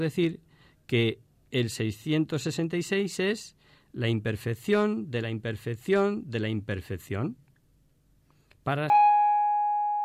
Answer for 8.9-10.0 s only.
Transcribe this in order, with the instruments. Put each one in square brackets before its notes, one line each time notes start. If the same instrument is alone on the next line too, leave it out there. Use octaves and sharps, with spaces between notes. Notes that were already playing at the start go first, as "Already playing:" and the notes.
Already playing: [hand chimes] G#5